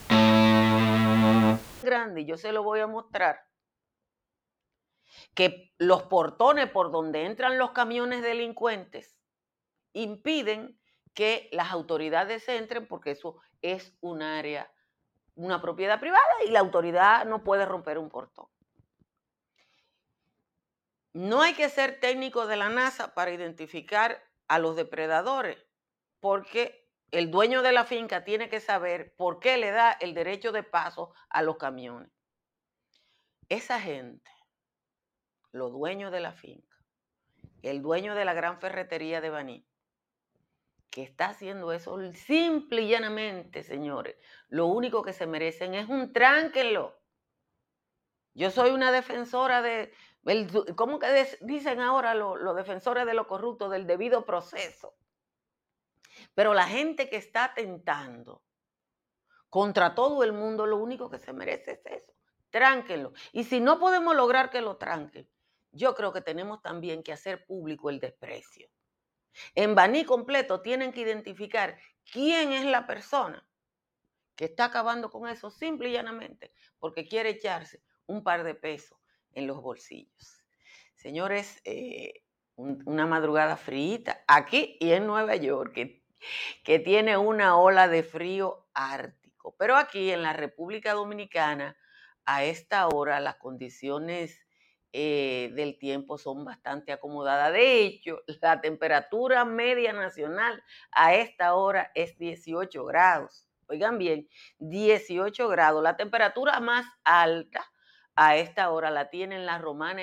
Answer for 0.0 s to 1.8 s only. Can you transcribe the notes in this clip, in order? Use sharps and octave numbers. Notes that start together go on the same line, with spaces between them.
A2